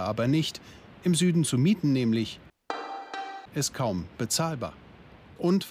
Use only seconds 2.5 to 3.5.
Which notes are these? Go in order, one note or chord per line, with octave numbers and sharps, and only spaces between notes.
G4
G4